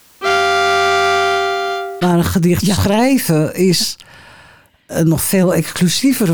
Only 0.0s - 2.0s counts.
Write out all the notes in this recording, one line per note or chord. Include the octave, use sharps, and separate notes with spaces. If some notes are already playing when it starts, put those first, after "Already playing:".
G4 F5